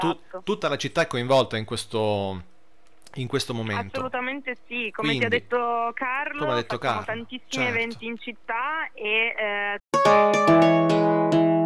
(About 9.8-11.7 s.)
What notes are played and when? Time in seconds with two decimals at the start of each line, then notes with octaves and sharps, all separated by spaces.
9.94 C#5
10.05 G#3 D5
10.34 D5
10.47 E3
10.62 C#5
10.89 G#3 B4
11.32 E3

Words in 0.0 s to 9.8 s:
tu- Esatto. tutta la città è coinvolta in questo, in questo momento. Assolutamente sì, come Quindi, ti ha detto Carlo, ha detto Carlo, tantissimi certo. eventi in città e eh,